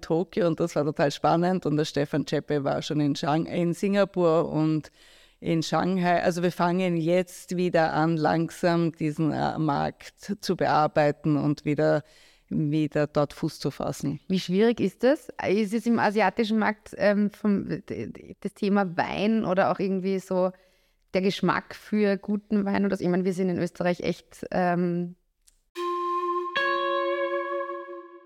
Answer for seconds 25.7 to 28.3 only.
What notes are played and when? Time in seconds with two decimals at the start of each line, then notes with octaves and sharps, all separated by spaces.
25.76 F4
26.57 F4 C#5